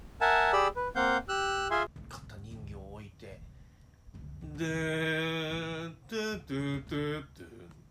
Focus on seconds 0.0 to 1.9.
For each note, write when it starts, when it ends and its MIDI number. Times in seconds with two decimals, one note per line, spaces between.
0.21 0.52 70
0.21 0.52 76
0.21 0.52 78
0.21 0.52 80
0.21 0.52 81
0.53 0.68 67
0.53 0.68 68
0.53 0.68 74
0.53 0.68 83
0.53 0.68 88
0.76 0.88 71
0.96 1.17 58
0.96 1.17 60
0.96 1.17 77
0.96 1.17 78
0.96 1.17 91
1.29 1.68 67
1.29 1.68 88
1.29 1.68 90
1.71 1.83 65
1.71 1.83 68
1.71 1.83 76
1.71 1.83 80
1.71 1.83 84